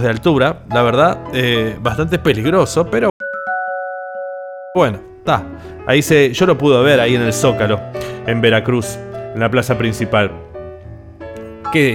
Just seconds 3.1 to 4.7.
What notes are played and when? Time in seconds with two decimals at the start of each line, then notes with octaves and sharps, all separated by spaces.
3.20 C#5 F#6
3.33 E6
3.47 F#5 F#6
3.68 C#5
4.15 C#5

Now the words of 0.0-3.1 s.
de altura. La verdad, eh, bastante peligroso, pero